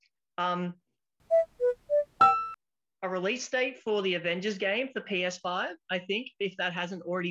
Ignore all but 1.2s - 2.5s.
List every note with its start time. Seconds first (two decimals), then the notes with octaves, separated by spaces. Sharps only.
1.31 E5
1.60 B4
1.90 D5
2.21 G5 E6